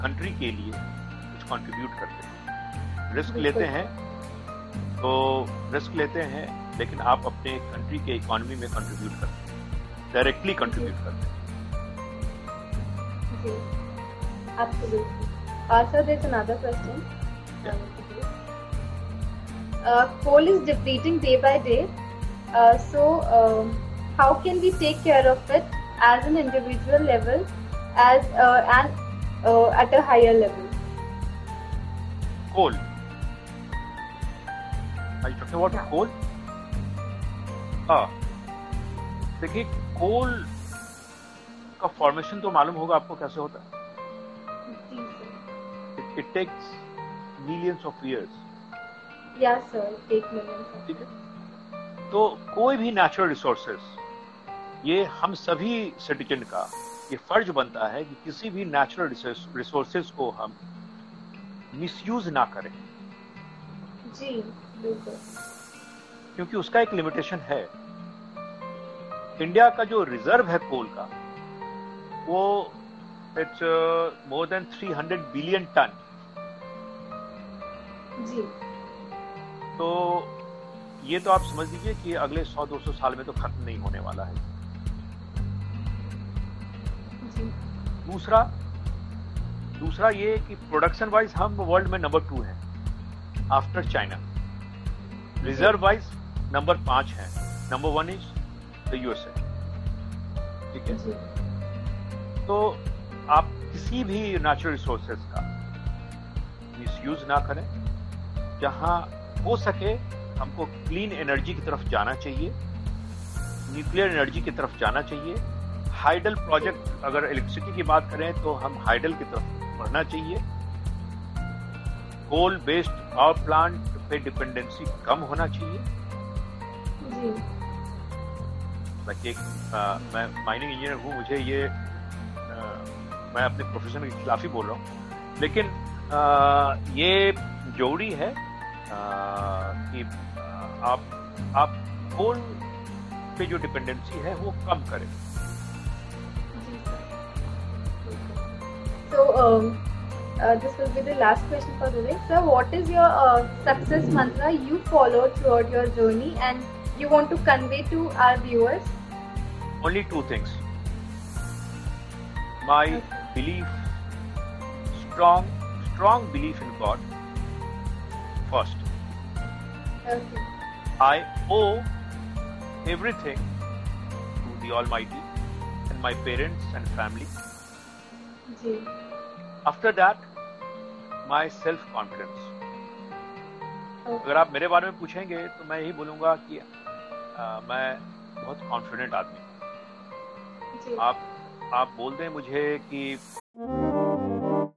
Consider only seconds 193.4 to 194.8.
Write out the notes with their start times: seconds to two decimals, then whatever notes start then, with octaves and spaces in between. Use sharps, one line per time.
193.57 A#3
193.65 D#2 C4
193.81 D#4
193.89 D#3 G3 D4
194.13 G2 C4
194.25 A#3
194.38 D#3 G3 C4
194.50 D4